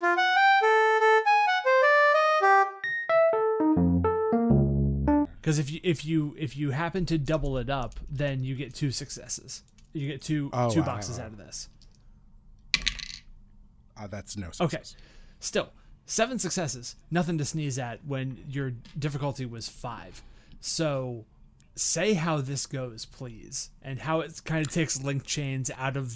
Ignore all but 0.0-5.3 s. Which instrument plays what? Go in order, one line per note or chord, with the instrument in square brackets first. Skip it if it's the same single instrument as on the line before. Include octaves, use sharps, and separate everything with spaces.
[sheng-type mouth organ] F4
F#5
G5
A4
A4
G#5
F#5
C5
D5
D#5
G4
[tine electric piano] A#6
E5
A4
D#4
F2
A4
A#3
C#2
D4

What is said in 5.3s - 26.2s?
Because if you if you if you happen to double it up, then you get two successes. You get two Oh, two wow, boxes wow. out of this. Uh, that's no Okay, still seven successes. Nothing to sneeze at when your difficulty was five. So say how this goes, please, and how it kind of takes link chains out of